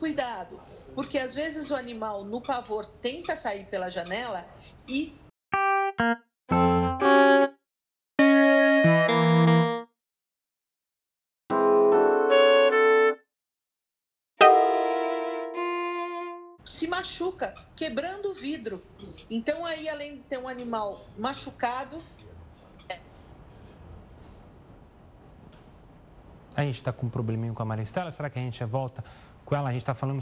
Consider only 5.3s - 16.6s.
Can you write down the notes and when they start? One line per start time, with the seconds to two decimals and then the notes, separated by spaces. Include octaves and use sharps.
5.54 G4
6.00 A#3
6.51 F2 C4 A4
7.01 C#4 F#4 G4
8.19 C#4 D#5
8.84 E3
9.08 A#3
9.47 A#3
11.50 E3 G#3 C4
11.92 D4 F#4 A4
12.30 C#5
12.71 A4
14.41 E4 F4 G4 A4 A#4 D#5 E5 F#5
15.54 F4